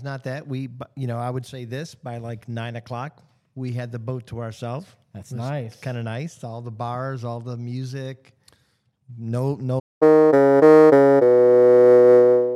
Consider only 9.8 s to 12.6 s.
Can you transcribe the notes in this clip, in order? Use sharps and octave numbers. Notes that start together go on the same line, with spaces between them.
D#3
C#3
D#3
C#3
B2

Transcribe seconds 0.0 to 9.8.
not that. We, you know, I would say this by like nine o'clock, we had the boat to ourselves. That's nice. Kind of nice. All the bars, all the music. No, no